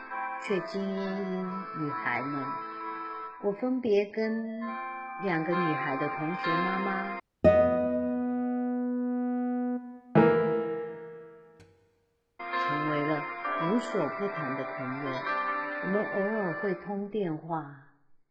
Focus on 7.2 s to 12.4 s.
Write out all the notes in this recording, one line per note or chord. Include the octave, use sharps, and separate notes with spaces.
B3 D#5
E3 A#3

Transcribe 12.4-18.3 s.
成为了无所不谈的朋友。我们偶尔会通电话，